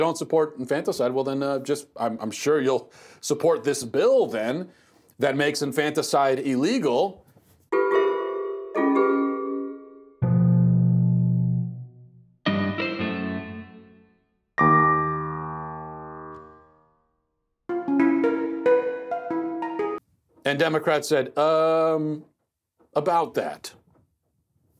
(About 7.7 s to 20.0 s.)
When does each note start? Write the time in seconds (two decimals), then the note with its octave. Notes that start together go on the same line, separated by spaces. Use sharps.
7.72 F4 G4 A4 B4
7.91 F4 G4 G#4 A#4 C5 E5
8.75 C#4 F4 G#4 A4 D#5
8.95 G4 G#4 B4
10.22 B2 F3
12.46 G2 G3 D4 D#5
12.78 E4 A#4 C5
12.99 F#2 A3
14.58 D#2 D6 A#6
17.69 F4
17.88 C#4
18.00 E4
18.24 A#4
18.66 B4
19.11 F5
19.31 E4
19.62 A#5
19.79 G#4